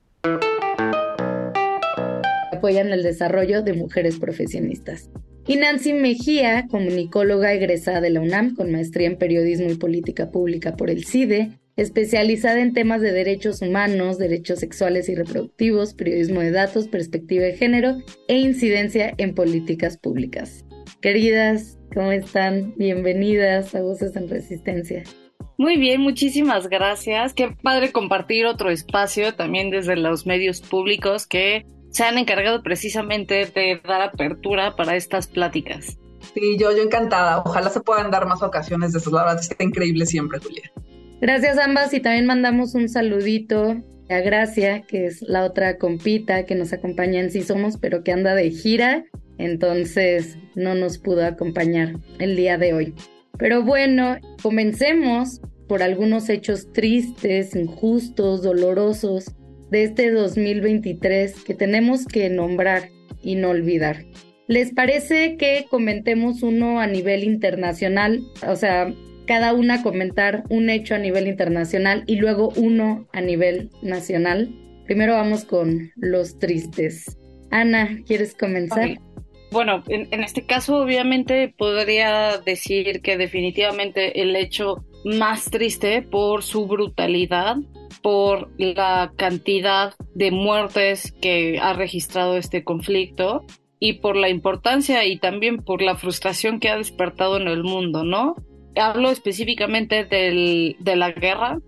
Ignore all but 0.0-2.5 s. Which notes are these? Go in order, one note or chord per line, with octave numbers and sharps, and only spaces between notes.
E3
A4
G4
A2
D#5
B1
G4
E5
B1
G5